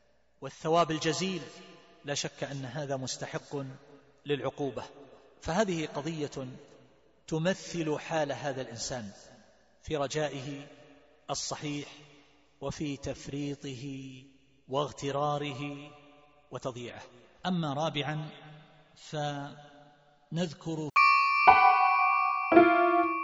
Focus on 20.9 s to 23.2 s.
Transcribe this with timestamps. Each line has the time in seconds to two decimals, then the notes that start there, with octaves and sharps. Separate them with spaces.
20.96 C#6 D6 D7
21.47 F#5 G5 B5
22.52 E4 F4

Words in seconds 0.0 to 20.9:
والثواب الجزيل؟ لا شك أن هذا مستحق للعقوبة. فهذه قضية تمثل حال هذا الإنسان في رجائه الصحيح وفي تفريطه واغتراره وتضييعه. أما رابعا فنذكر